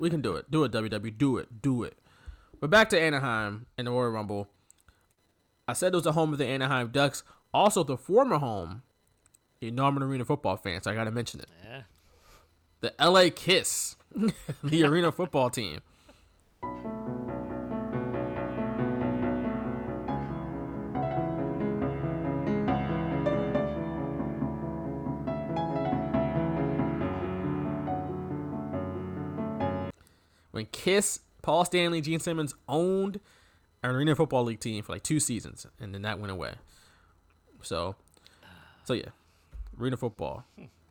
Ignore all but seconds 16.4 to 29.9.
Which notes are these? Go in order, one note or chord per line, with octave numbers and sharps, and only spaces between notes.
B1 B5
A3
B2
B1
B1
A3
B2
B1
B1
A3
B2
B1
B1
A3
B2
B1
C#2 G#5
E3
C#3
G#3
C#2 F#5
E5
F#5
E3
C#3
G#3
C#2
E3
C#3
G#3
C#2 F#5
E3
C#3
D5
G#3
D2 D5
E3
C#3
D2
D2
E3
C#3
D2
D2 E5
E3
G#5
C#3
E5
F#5
D2
D2 E5
E3
C#3
D2
F#2
F#3
D3
A3
F#2 F#5
F#3
D3
A3
F#2
F#3
D3
A3
F#2 G#5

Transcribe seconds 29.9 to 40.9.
When Kiss, Paul Stanley, Gene Simmons owned an arena football league team for like two seasons, and then that went away. So, so yeah, arena football,